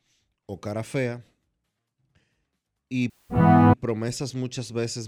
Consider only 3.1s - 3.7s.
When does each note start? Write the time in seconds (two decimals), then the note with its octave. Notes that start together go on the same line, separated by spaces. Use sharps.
3.34 G#2 E3 B3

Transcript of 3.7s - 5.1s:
promesas muchas veces